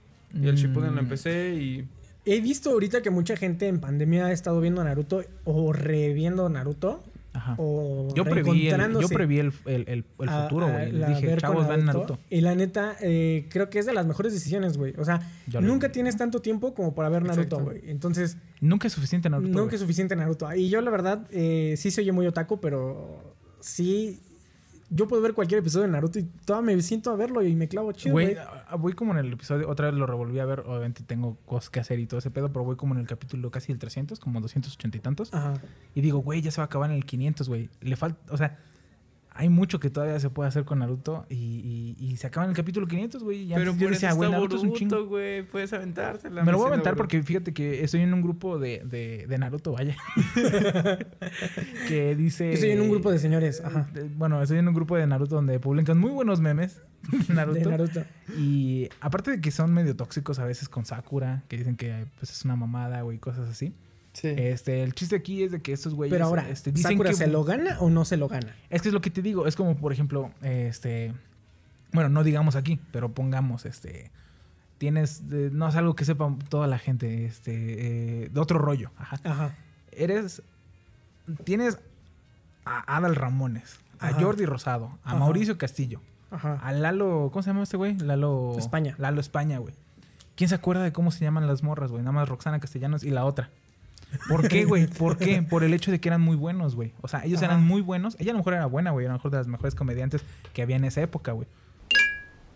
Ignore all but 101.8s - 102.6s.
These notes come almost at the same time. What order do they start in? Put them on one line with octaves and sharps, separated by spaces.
F7 G#6 D7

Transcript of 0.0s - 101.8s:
Y el Shippuden lo Mm. empecé y... He visto ahorita que mucha gente en pandemia ha estado viendo Naruto o reviendo Naruto Ajá. o Yo preví el, yo preví el, el, el- futuro, güey. dije, chavos, vean Naruto. Y la neta, eh, creo que es de las mejores decisiones, güey. O sea, nunca tienes tanto tiempo como para ver Naruto, güey. Entonces, Nunca es suficiente Naruto. nunca es suficiente Naruto. Y yo, la verdad, eh, sí se oye muy otaku, pero sí. Yo puedo ver cualquier episodio de Naruto y todavía me siento a verlo y me clavo chido, Güey, ah, voy como en el episodio, otra vez lo revolví a ver, obviamente tengo cosas que hacer y todo ese pedo, pero voy como en el capítulo casi el 300, como 280 y tantos. Ajá. Y digo, güey, ya se va a acabar en el 500, güey. Le falta, o sea, hay mucho que todavía se puede hacer con Naruto y, y- y se acaba en el capítulo 500, güey. Pero por yo decía, está güey, Naruto es un chingo. güey. Puedes aventártela. Me lo voy a aventar porque fíjate que estoy en un grupo de, de, de Naruto, vaya. que dice... Yo estoy en un grupo de señores. Ajá. de- Bueno, estoy en un grupo de Naruto donde publican muy buenos memes de Naruto. De Naruto. Y aparte de que son medio tóxicos a veces con Sakura, que dicen que pues, es una mamada, güey, cosas así. Sí. Este, el chiste aquí es de que estos güeyes. Pero ahora, este, dicen ¿Sakura que se lo gana o no se lo gana? Es que es lo que te digo, es como por ejemplo, este. Bueno, no digamos aquí, pero pongamos, este. Tienes. eh, no es algo que sepa toda la gente, este. eh, de otro rollo. Ajá. Ajá. Eres. Tienes a Adal Ramones, a Ajá. Jordi Rosado, a Ajá. Mauricio Castillo, Ajá. a Lalo. ¿Cómo se llama este güey? Lalo. España. Lalo España, güey. ¿Quién se acuerda de cómo se llaman las morras, güey? Nada más Roxana Castellanos y la otra. ¿Por qué, güey? ¿Por qué? Por el hecho de que eran muy buenos, güey. O sea, ellos Ajá. eran muy buenos. Ella a lo mejor era buena, güey. A lo mejor de las mejores comediantes que había en esa época, güey.